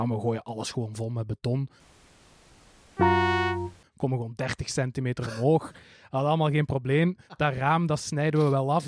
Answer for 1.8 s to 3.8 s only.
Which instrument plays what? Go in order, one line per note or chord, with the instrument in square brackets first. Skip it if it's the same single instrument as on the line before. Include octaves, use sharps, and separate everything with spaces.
[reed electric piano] F#2 F4 A#5 [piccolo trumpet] F#4